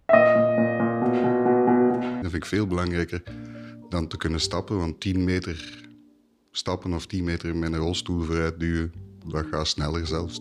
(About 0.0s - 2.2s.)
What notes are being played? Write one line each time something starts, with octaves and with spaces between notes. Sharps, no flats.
E5
A#2 D#5
A#2
A#2
A#2
B2
B2
B2
B2
B2